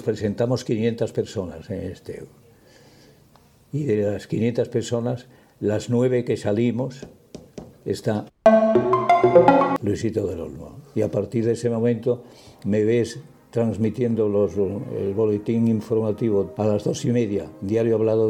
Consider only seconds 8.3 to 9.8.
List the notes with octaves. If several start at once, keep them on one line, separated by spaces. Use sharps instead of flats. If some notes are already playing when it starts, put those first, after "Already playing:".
A3
B2
C6
F5
B2
F3
C#4
C#6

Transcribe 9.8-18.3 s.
Luisito del Olmo. Y a partir de ese momento me ves transmitiendo los, el boletín informativo a las dos y media, diario hablado